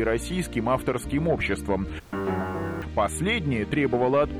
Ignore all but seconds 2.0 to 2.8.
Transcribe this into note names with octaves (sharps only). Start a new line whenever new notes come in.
G2 G3
F#2 F#3
F#2 F#3
E3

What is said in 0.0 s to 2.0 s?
российским авторским обществом.